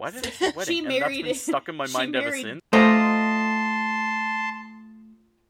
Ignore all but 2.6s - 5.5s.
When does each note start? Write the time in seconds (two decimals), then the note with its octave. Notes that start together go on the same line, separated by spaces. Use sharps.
2.73 A3 F4 C5 D#5 A5 A#5 C6